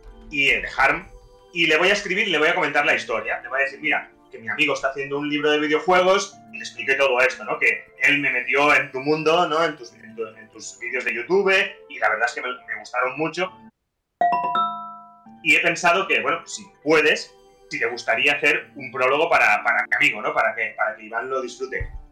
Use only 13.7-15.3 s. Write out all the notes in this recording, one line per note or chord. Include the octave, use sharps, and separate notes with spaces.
F5
B5
B5
E6